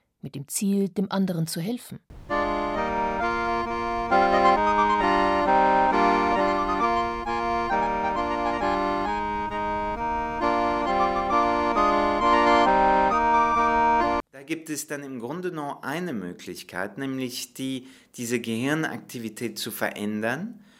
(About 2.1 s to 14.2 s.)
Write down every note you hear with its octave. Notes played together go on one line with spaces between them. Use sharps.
G#3 D4 F4 D5
G3 A#3 D#4 D#5
A#3 F4 F5
A#3 F4
G3 C4 F4 F5
F5
D#5
C6
G#3 D#4
D#6
D6
C6
G3 D4 F4 A#5
G3 C4 D#4
G3 A#3 D4 F4
G3 D4 F4 A#5
C6
D6
D#6
A#3 F4 D6
C6
A#3 F4 G#5
G3 A#3 D#4 G5
G#5
G5
A#3 D4 F4 C6
A#5
G#5
A#5
G3 D4 F4 G#5
G#3 D#4 G#5
G#3 D#4 A#5
A#3 D#4
A#3 D4 F4
G3 C4 F4 C6
D6
D6
A#3 D4 F4 D6
G#3 D4 F4 D#6
A#3 D4 F4 C6
A#5
C6
G3 C4 D#4
A#3 D#4 D#6
D6
A#3 D#4
A#3 D4 F4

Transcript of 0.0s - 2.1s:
mit dem Ziel, dem anderen zu helfen?